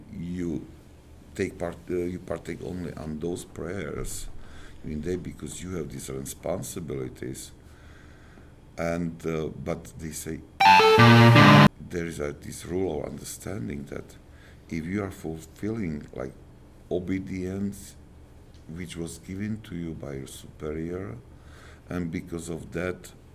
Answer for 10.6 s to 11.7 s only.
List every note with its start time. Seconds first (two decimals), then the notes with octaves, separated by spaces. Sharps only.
10.61 G5 A5
10.79 A4
10.99 A#2
11.36 G#2 D3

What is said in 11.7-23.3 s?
there is a, this rule of understanding that if you are fulfilling like obedience which was given to you by your superior and because of that